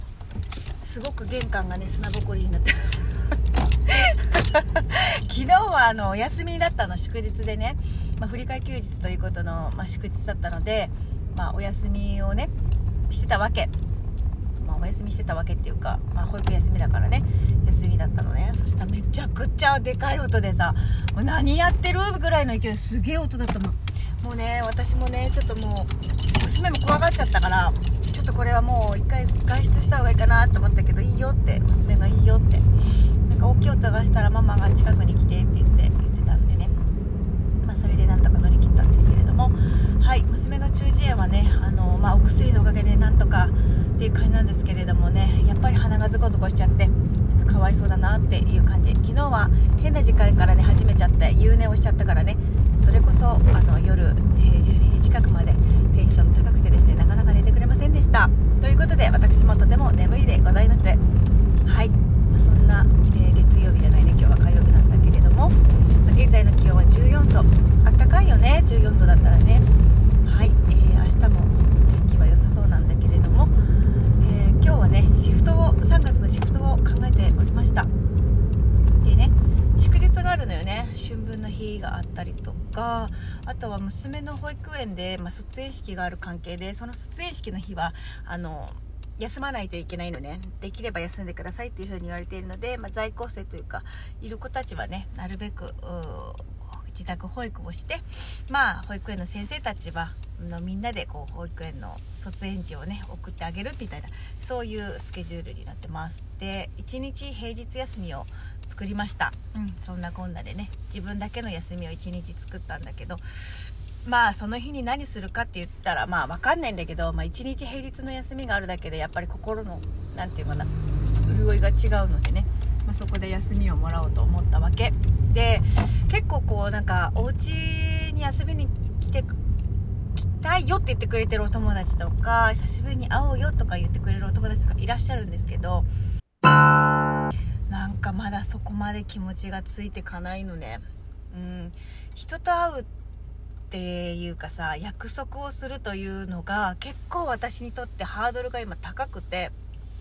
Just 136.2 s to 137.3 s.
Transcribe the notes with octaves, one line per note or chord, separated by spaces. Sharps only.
D2 E6 F#6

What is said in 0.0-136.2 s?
すごく玄関がね、砂ぼこりになって昨日はあのお休みだったの祝日でね、まあ、振り替え休日ということの、まあ、祝日だったので、まあ、お休みをねしてたわけまあ、お休みしてたわけっていうか、まあ、保育休みだからね休みだったのね。そしたらめちゃくちゃでかい音でさもう何やってるぐらいの勢いすげえ音だったの。もうね私もねちょっともう娘も怖がっちゃったからちょっとこれはもう一回外出した方がいいかなと思ったけどいいよって娘がいいよって。なんか大きい音がしたらママが近くに来てって言って言ってたんでね。まあ、それでなんとか乗り切ったんですけれども、はい、娘の中耳炎はねあの、まあ、お薬のおかげでなんとかっていう感じなんですけれどもねやっぱり鼻がズコズコしちゃってちょっとかわいそうだなっていう感じ。昨日は変な時間からね始めちゃって夕寝をしちゃったからね。それこそあの夜、12時近くまで テンション高くてですねなかなか寝てくれませんでした。ということで私もとても眠いでございます。はい、まそんな、えー月曜日じゃないね。今日は火曜日なんだけれども。現在の気温は14度。あったかいよね。14度だったらね はい、えー明日も天気は良さそうなんだけれども、えー今日はねシフトを3月のシフトを考えておりました でね祝日があるのよね春分の日があったりとかあとは娘の保育園で、まあ、卒園式がある関係でその卒園式の日はあの休まないといけないのね。できれば休んでくださいっていうふうに言われているので、まあ、在校生というかいる子たちはねなるべく自宅保育をしてまあ保育園の先生たちはのみんなでこう保育園の卒園児をね送ってあげるみたいなそういうスケジュールになってます。で1日平日休みを 作りました。うん。そんなこんなでね自分だけの休みを1日作ったんだけど まあその日に何するかって言ったらまあわかんないんだけど、まあ、1日平日の休みがあるだけでやっぱり心の 何て言うかな潤いが違うのでね、まあ、そこで休みをもらおうと思ったわけで結構こうなんかお家に遊びに来て来たいよって言ってくれてるお友達とか久しぶりに会おうよとか言ってくれるお友達とかいらっしゃるんですけど